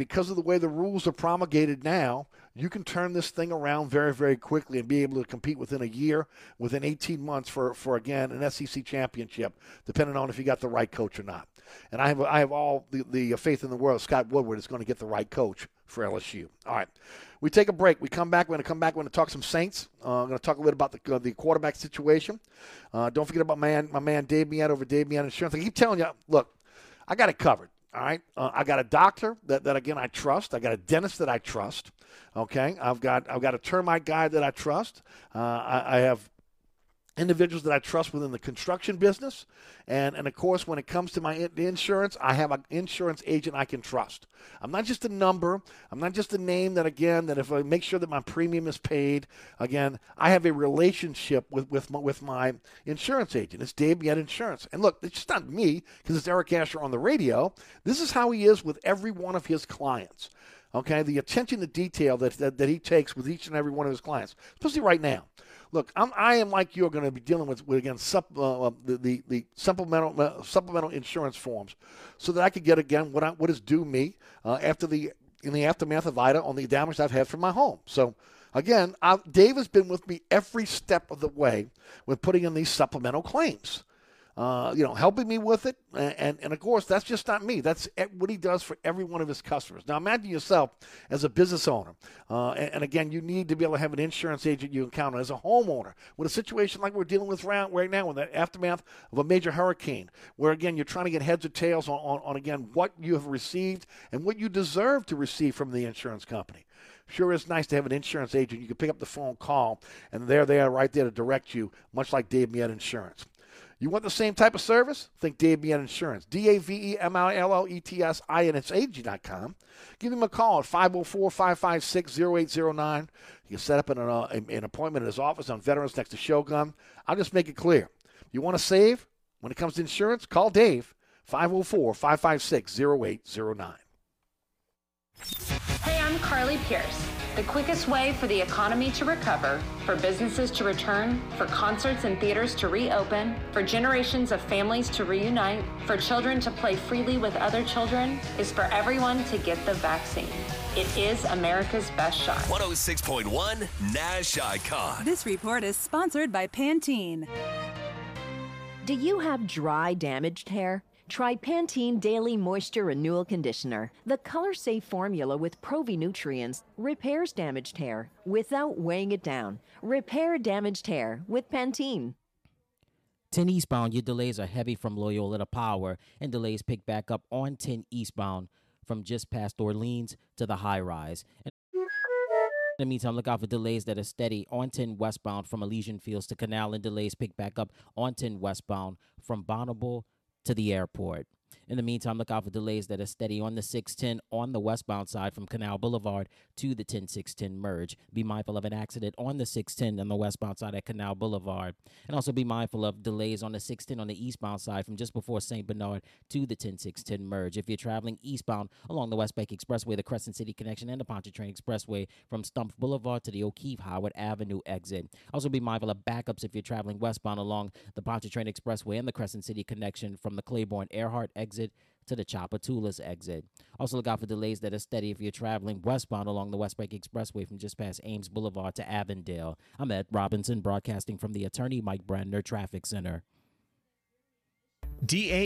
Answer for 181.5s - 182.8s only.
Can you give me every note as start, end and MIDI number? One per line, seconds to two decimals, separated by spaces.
181.72 181.83 66
181.86 182.01 92
182.05 182.26 71
182.28 182.43 69
182.28 182.43 70
182.28 182.43 75
182.28 182.43 76
182.46 182.68 74